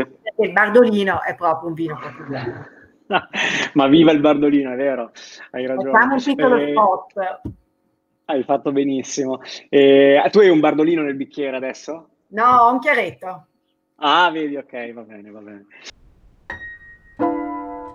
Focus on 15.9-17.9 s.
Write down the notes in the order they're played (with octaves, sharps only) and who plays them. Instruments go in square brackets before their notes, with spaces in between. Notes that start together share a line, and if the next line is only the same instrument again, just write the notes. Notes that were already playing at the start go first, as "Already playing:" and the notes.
[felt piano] A#6
D4 E4 B4 F5 B5